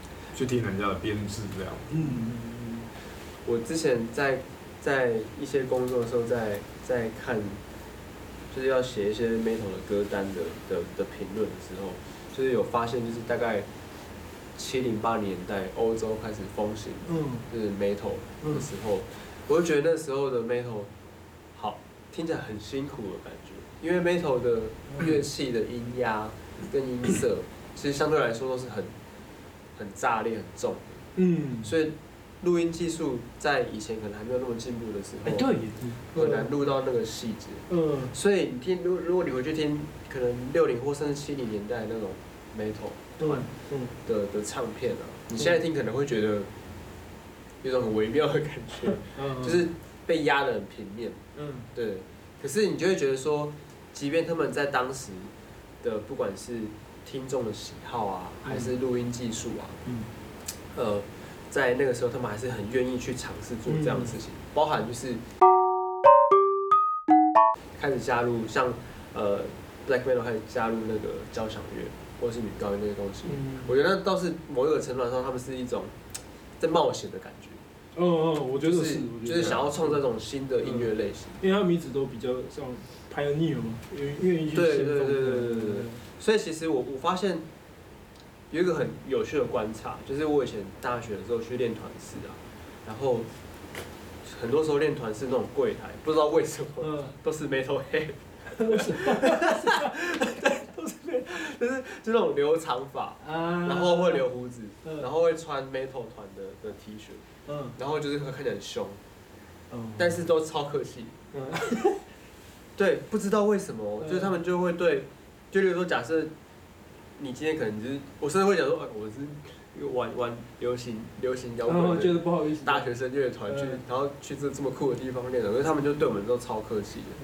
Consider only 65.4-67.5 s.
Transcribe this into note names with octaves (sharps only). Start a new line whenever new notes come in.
F#4 F#5 A#5 D6
C#5 D5 A#5 C6
G4 D6
D#6
D#4 F#5
E5 A5 B5 C#6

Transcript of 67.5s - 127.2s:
开始加入像呃 Black Metal 开始加入那个交响乐 或者是女高音那些东西，我觉得那倒是某一个程度上，他们是一种在冒险的感觉。嗯嗯，我觉得是，就是想要创造这种新的音乐类型，因为他们名字都比较像 pioneer 嘛，愿愿意去先锋。对对对对对对。所以其实我我发现有一个很有趣的观察，就是我以前大学的时候去练团式啊，然后 很多时候练团式那种柜台，不知道为什么都是 metal head。就是就那种留长发，然后会留胡子，然后会穿 metal 团的的 T 恤，然后就是会看起来很凶，嗯。但是都超客气，嗯。对，不知道为什么，就是他们就会对，就例如说假设你今天可能就是，我甚至会讲说，哎我是玩玩流行流行摇滚，觉得不好意思，大学生乐团去，然后去这这么酷的地方练的，所以他们就对我们都超客气的，